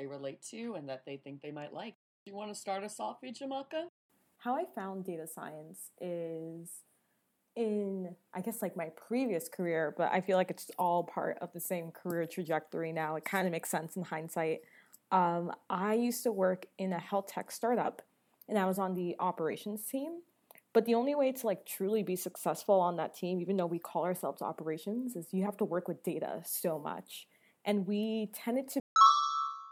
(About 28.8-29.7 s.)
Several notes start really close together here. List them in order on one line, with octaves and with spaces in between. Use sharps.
E6 C#6 D6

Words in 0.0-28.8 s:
they relate to and that they think they might like. Do you want to start us off, Ijeamaka? How I found data science is in I guess like my previous career, but I feel like it's all part of the same career trajectory now. It kind of makes sense in hindsight. Um, I used to work in a health tech startup, and I was on the operations team. But the only way to like truly be successful on that team, even though we call ourselves operations, is you have to work with data so much. And we tended to